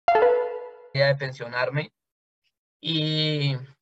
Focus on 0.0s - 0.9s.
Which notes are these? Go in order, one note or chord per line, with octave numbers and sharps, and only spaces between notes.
F5
A4
B4